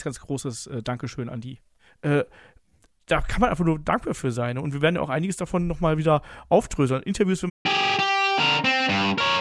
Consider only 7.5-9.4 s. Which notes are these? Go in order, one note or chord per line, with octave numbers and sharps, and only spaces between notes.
G4 G#4
G4
D3 A#4
C4
G2
A#4 C#5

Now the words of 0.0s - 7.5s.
ganz großes äh, Dankeschön an die. Äh, da kann man einfach nur dankbar für sein. Und wir werden auch einiges davon nochmal wieder aufdröseln. Interviews, wenn